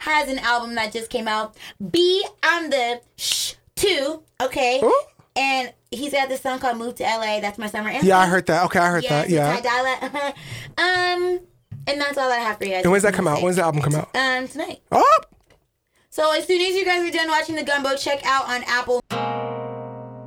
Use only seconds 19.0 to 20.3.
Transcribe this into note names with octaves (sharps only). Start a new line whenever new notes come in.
B2 G#3 A#3 C4